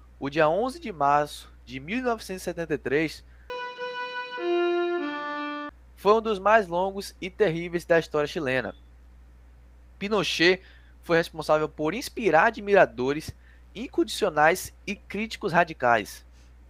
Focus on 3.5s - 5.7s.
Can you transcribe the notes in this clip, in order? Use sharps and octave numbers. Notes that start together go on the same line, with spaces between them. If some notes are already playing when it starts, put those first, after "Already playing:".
Already playing: B4
B4
F4
D4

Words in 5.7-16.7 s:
foi um dos mais longos e terríveis da história chilena. Pinochet foi responsável por inspirar admiradores incondicionais e críticos radicais.